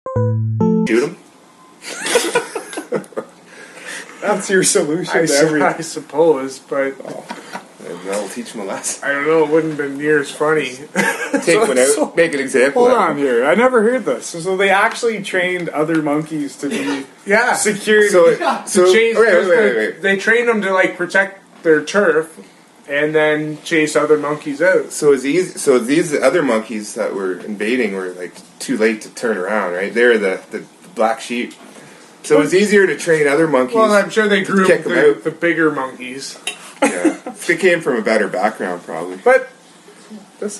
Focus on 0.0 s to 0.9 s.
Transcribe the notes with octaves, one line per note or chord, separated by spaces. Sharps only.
C5
A2 B4
F3 A3 A4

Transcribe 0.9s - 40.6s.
shoot them? That's your solution I, to su- everything. I suppose, but oh. And that'll teach them a lesson. I don't know. It wouldn't have been near as funny. Take one out, make an example. Hold on here. I never heard this. So, so they actually trained other monkeys to be yeah. security. So, so chase, wait, wait, wait, wait, wait. They trained them to like protect their turf, and then chase other monkeys out. So is these so these other monkeys that were invading were like too late to turn around, right? They're the, the, the black sheep. So it's easier to train other monkeys. Well, I'm sure they grew the, the bigger monkeys. Yeah. they came from a better background, probably. but this